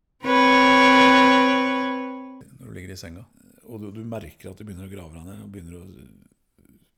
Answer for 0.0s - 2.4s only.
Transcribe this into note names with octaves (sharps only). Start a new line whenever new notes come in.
C4 B4 C#5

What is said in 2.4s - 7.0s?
når du ligger i senga. Og du, du merker at du begynner å grave deg ned. Og begynner å